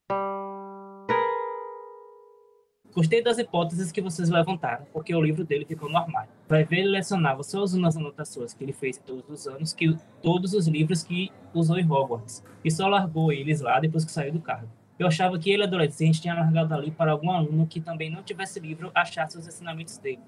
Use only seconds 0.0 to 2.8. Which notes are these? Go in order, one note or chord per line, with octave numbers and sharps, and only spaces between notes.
G3
G#4 A#4 B4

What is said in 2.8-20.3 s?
Gostei das hipóteses que vocês levantaram, porque o livro dele ficou no armário. Vai ver, ele lecionava só as umas anotações que ele fez todos os anos, que todos os livros que usou em Hogwarts, e só largou eles lá depois que saiu do cargo. Eu achava que ele, adolescente, tinha largado ali para algum aluno que também não tivesse livro achasse os ensinamentos dele.